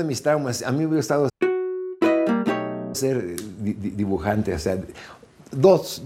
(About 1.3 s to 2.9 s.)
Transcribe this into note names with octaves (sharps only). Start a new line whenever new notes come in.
F#4
E4 F#4 B4 C#5 D#5
G3 A#3
B1 A3 D#4 G4 C#5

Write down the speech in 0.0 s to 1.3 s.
de mis traumas. A mí me hubiera gustado